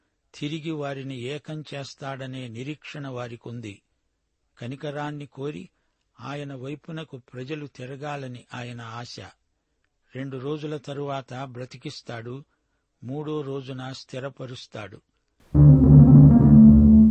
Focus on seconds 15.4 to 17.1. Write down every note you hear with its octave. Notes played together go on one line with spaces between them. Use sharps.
D2 D3 D4
C4
D2 D3 A#3
C4
A#3
C4
D2 D3 A#3
C4
A#3
D2 D3 A3
D2 D3